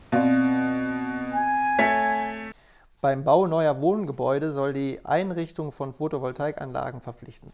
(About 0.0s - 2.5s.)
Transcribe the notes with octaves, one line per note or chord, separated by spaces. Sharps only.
B2 C4 D5 F5
G#5
A3 C#5 B6